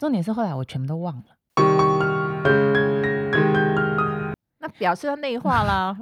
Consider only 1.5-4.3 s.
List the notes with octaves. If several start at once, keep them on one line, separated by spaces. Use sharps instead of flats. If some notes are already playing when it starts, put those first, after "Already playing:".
C3 D#3 G3 C#6
C#6
F6
C#3 G#3 G6
G#6
A#6
C3 D#3 G#3 G#6
G6
F6
D#6